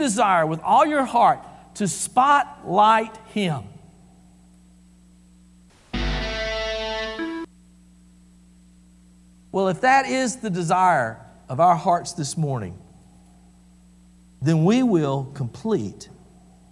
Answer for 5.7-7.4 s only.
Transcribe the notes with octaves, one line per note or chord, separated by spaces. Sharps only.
G1 B2 A3
A3
E4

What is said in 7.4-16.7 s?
Well, if that is the desire of our hearts this morning, then we will complete.